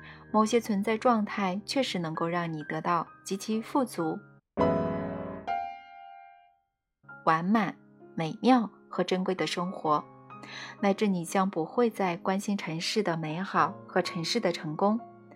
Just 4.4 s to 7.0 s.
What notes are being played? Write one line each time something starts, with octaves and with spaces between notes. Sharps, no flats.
A1 F#2 G#3 B3 E5 B5
F5 G5